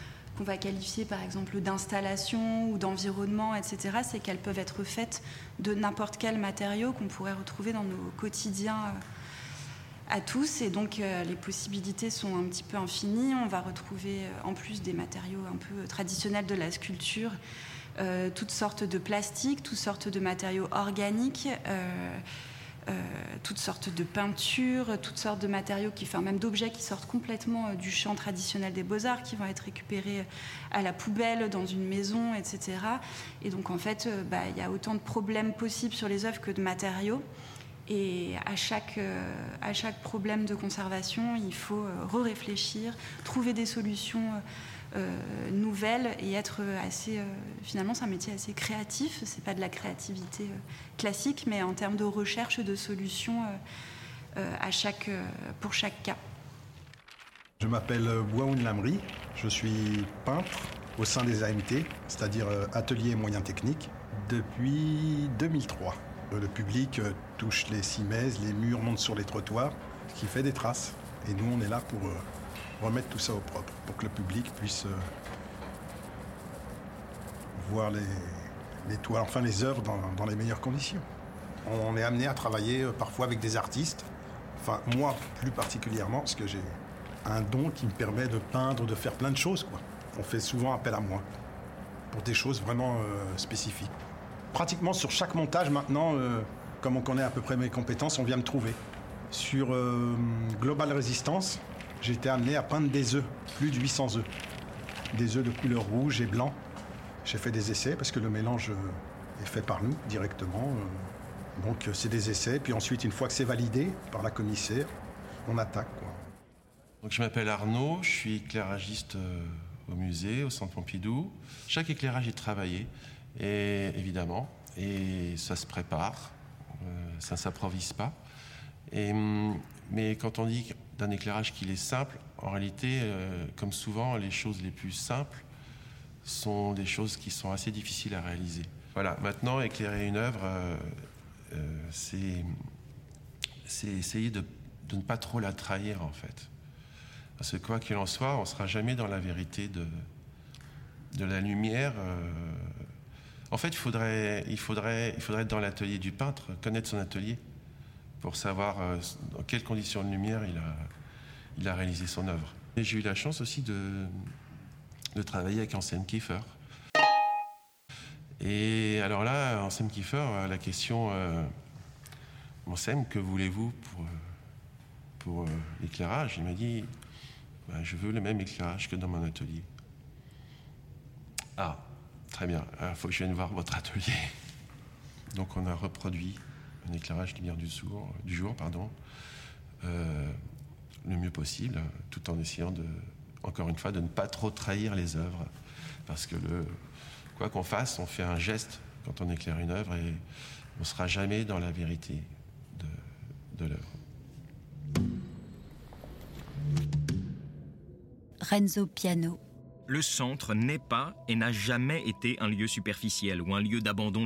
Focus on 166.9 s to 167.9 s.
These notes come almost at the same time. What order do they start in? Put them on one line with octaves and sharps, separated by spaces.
D#5 A#5 G#5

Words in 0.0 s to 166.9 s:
qu'on va qualifier par exemple d'installation ou d'environnement, etc., c'est qu'elles peuvent être faites de n'importe quel matériau qu'on pourrait retrouver dans nos quotidiens à tous et donc euh, les possibilités sont un petit peu infinies. On va retrouver euh, en plus des matériaux un peu traditionnels de la sculpture, euh, toutes sortes de plastiques, toutes sortes de matériaux organiques. toutes sortes de peintures, toutes sortes de matériaux, qui, enfin même d'objets qui sortent complètement du champ traditionnel des beaux-arts, qui vont être récupérés à la poubelle dans une maison, etc. Et donc en fait, bah, il y a autant de problèmes possibles sur les œuvres que de matériaux. Et à chaque, euh, à chaque problème de conservation, il faut euh, re-réfléchir, trouver des solutions euh, nouvelles et être assez. finalement, c'est un métier assez créatif. C'est pas de la créativité classique, mais en termes de recherche de solutions à chaque, pour chaque cas. Je m'appelle Bouaoun Lamri, je suis peintre au sein des AMT, c'est-à-dire Atelier et Moyens Techniques, depuis 2003. Le public euh, touche les cimaises, les murs montent sur les trottoirs, ce qui fait des traces. Et nous, on est là pour euh, remettre tout ça au propre, pour que le public puisse euh, voir les, toiles, enfin les œuvres dans, les meilleures conditions. On est amené à travailler parfois avec des artistes, enfin moi plus particulièrement, parce que j'ai un don qui me permet de peindre, de faire plein de choses. On fait souvent appel à moi pour des choses vraiment spécifiques pratiquement sur chaque montage maintenant, euh, Comme on connaît à peu près mes compétences, on vient me trouver. Sur euh, Global Resistance, j'ai été amené à peindre des œufs, plus de 800 œufs. Des œufs de couleur rouge et blanc. J'ai fait des essais parce que le mélange euh, est fait par nous directement. Donc c'est des essais. Puis ensuite, une fois que c'est validé par la commissaire, on attaque. Donc je m'appelle Arnaud, je suis éclairagiste au musée, au Centre Pompidou. Chaque éclairage est travaillé, et, évidemment, et ça se prépare, euh, ça ne s'improvise pas. Hum, mais quand on dit d'un éclairage qu'il est simple, en réalité, euh, comme souvent, les choses les plus simples sont des choses qui sont assez difficiles à réaliser. Voilà, maintenant, éclairer une œuvre, euh, c'est essayer de, ne pas trop la trahir, en fait. Parce que quoi qu'il en soit, on ne sera jamais dans la vérité de, la lumière. En fait, il faudrait, être dans l'atelier du peintre, connaître son atelier, pour savoir euh, dans quelles conditions de lumière il a, réalisé son œuvre. J'ai eu la chance aussi de, travailler avec Anselm Kiefer.